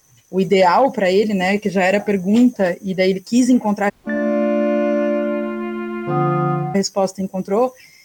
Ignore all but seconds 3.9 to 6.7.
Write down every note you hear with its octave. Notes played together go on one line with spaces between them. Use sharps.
A3 D4 F4 A6
D3 F3 B3